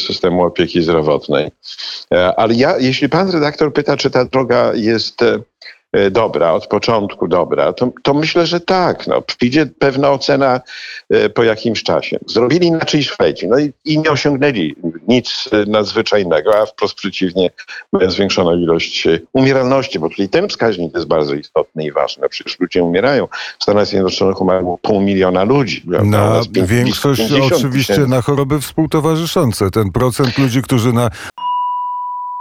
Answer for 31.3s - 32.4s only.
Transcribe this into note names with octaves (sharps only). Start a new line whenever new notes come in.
B5